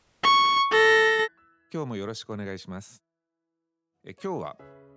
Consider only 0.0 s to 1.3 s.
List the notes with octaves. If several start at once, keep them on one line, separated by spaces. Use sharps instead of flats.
C#6
A4 A#6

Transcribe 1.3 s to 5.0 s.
今日もよろしくお願いします。え今日は